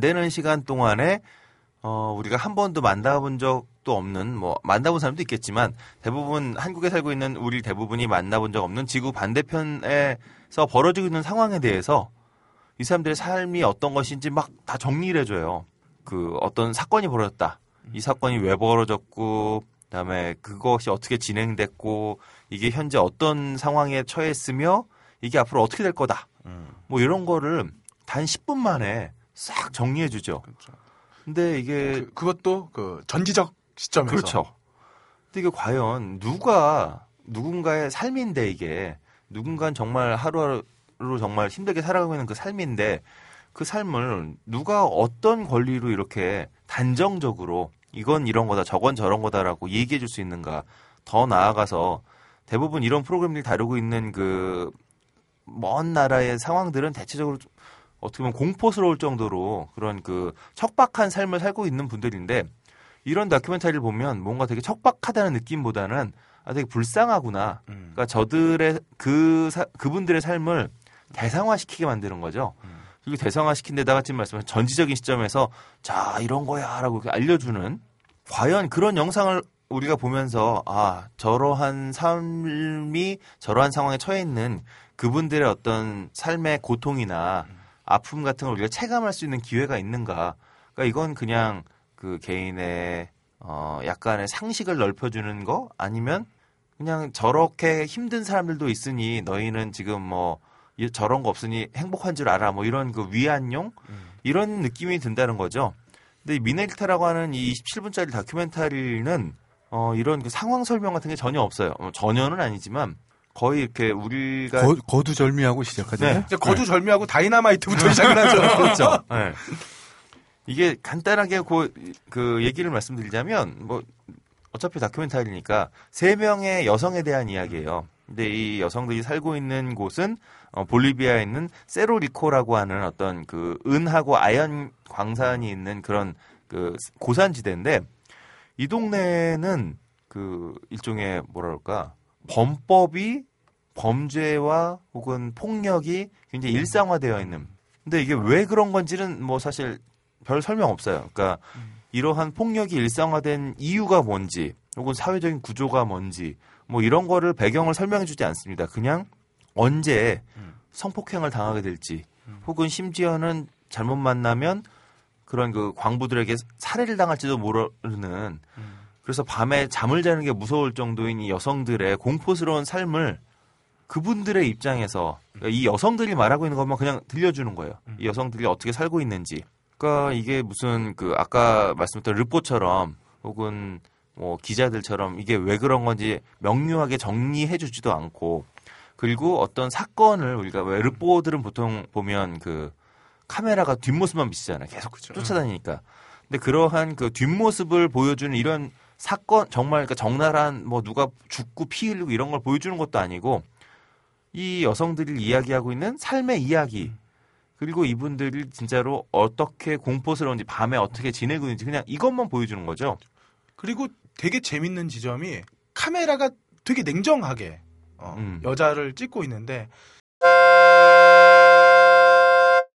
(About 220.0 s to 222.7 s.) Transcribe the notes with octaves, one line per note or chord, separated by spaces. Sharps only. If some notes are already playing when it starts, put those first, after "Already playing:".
C5 F5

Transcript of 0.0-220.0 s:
되는 시간 동안에 어 우리가 한 번도 만나본 적도 없는 뭐 만나본 사람도 있겠지만 대부분 한국에 살고 있는 우리 대부분이 만나본 적 없는 지구 반대편에서 벌어지고 있는 상황에 대해서 이 사람들의 삶이 어떤 것인지 막다 정리를 해줘요. 그 어떤 사건이 벌어졌다. 이 사건이 왜 벌어졌고, 그 다음에 그것이 어떻게 진행됐고, 이게 현재 어떤 상황에 처했으며, 이게 앞으로 어떻게 될 거다. 뭐 이런 거를 단 10분 만에 싹 정리해 주죠. 근데 이게 그, 그것도 그 전지적 시점에서. 그렇죠. 근데 이게 과연 누가 누군가의 삶인데 이게 누군가는 정말 하루하루 정말 힘들게 살아가고 있는 그 삶인데 그 삶을 누가 어떤 권리로 이렇게 단정적으로 이건 이런 거다 저건 저런 거다라고 얘기해 줄수 있는가 더 나아가서 대부분 이런 프로그램들이 다루고 있는 그먼 나라의 상황들은 대체적으로 좀 어떻게 보면 공포스러울 정도로 그런 그 척박한 삶을 살고 있는 분들인데 이런 다큐멘터리를 보면 뭔가 되게 척박하다는 느낌보다는 아 되게 불쌍하구나. 음. 그러니까 저들의 그 사- 그분들의 삶을 대상화시키게 만드는 거죠. 그리고 대상화시킨 데다가 지금 말씀하신 전지적인 시점에서 자 이런 거야라고 알려주는 과연 그런 영상을 우리가 보면서 아 저러한 삶이 저러한 상황에 처해 있는 그분들의 어떤 삶의 고통이나 아픔 같은 걸 우리가 체감할 수 있는 기회가 있는가? 그러니까 이건 그냥 그 개인의 어 약간의 상식을 넓혀주는 거 아니면 그냥 저렇게 힘든 사람들도 있으니 너희는 지금 뭐 이- 저런 거 없으니 행복한 줄 알아. 뭐 이런 그 위안용 이런 느낌이 든다는 거죠. 근데 이 미넬타라고 하는 이 27분짜리 다큐멘터리는 어 이런 그 상황 설명 같은 게 전혀 없어요. 어, 전혀는 아니지만 거의 이렇게 우리가 거, 거두절미하고 시작하잖아요. 네. 이제 거두절미하고 다이나마이트부터 시작을 하죠. 그렇죠. 네. 이게 간단하게 그, 그 얘기를 말씀드리자면 뭐 어차피 다큐멘터리니까 세 명의 여성에 대한 이야기예요. 근데 이 여성들이 살고 있는 곳은 어, 볼리비아에 있는 세로리코라고 하는 어떤 그 은하고 아연 광산이 있는 그런 그 고산지대인데 이 동네는 그 일종의 그럴까 범법이 범죄와 혹은 폭력이 굉장히 일상화되어 있는. 근데 이게 왜 그런 건지는 뭐 사실 별 설명 없어요. 그러니까 이러한 폭력이 일상화된 이유가 뭔지 혹은 사회적인 구조가 뭔지 뭐 이런 거를 배경을 설명해 주지 않습니다. 그냥 언제 성폭행을 당하게 될지 혹은 심지어는 잘못 만나면 그런 그 광부들에게 살해를 당할지도 모르는 그래서 밤에 잠을 자는 게 무서울 정도인 이 여성들의 공포스러운 삶을 그분들의 입장에서 그러니까 이 여성들이 말하고 있는 것만 그냥 들려주는 거예요. 이 여성들이 어떻게 살고 있는지. 그러니까 이게 무슨 그 아까 말씀드린 르포처럼 혹은 뭐 기자들처럼 이게 왜 그런 건지 명료하게 정리해 주지도 않고 그리고 어떤 사건을 우리가 왜 르포들은 보통 보면 그 카메라가 뒷모습만 비치잖아요. 계속 쫓아다니니까. 근데 그러한 그 뒷모습을 보여주는 이런 사건 정말 그러니까 적나라한 뭐 누가 죽고 피 흘리고 이런 걸 보여주는 것도 아니고 이 여성들이 이야기하고 있는 삶의 이야기 그리고 이분들이 진짜로 어떻게 공포스러운지 밤에 어떻게 지내고 있는지 그냥 이것만 보여주는 거죠. 그리고 되게 재밌는 지점이 카메라가 되게 냉정하게 어, 음. 여자를 찍고 있는데